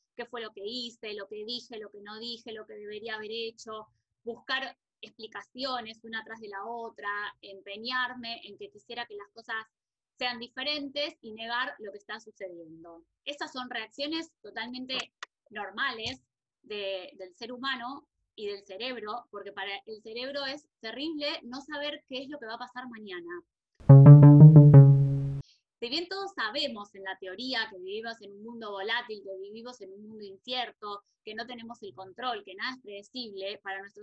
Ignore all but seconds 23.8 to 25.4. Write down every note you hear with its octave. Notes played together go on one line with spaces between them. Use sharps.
C#3
D3
D3
D#3
D3
C#3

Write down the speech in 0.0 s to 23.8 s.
qué fue lo que hice, lo que dije, lo que no dije, lo que debería haber hecho, buscar explicaciones una tras de la otra, empeñarme en que quisiera que las cosas sean diferentes y negar lo que está sucediendo. Estas son reacciones totalmente normales del ser humano y del cerebro, porque para el cerebro es terrible no saber qué es lo que va a pasar mañana.